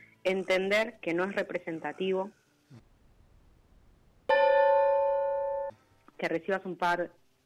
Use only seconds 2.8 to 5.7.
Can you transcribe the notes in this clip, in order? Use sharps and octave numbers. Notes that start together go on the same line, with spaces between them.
C5 C#5 A5 A6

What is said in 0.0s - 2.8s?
entender que no es representativo,